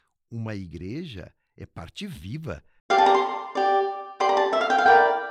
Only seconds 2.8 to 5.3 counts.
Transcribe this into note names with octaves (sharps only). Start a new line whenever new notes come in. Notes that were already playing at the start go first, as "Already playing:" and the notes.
G4 D5 F5
A5
A#5
C6
G4 D5
G4 D5 C6
A#5
A5
E5
F5
G5
F5
E4 A#4 D5 G5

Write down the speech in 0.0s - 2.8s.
Uma igreja é parte viva